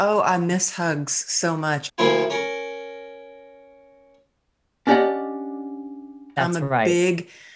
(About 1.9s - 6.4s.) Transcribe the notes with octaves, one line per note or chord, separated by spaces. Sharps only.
D2 F3 A#3 E4 F4 G#5
C#4 A#4
C#4 D4 G4 D5 D#5 F#5